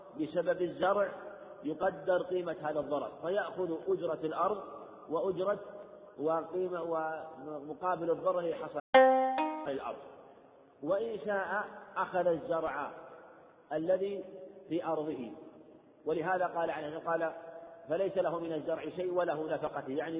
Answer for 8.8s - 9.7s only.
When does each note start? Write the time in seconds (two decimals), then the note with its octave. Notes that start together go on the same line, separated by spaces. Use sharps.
8.94 C4
9.38 D#4